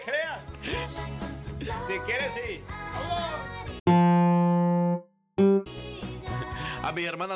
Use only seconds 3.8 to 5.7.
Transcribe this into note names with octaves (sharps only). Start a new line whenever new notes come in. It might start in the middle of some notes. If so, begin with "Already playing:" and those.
F3
G3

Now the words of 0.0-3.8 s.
crean. Si quieres, sí.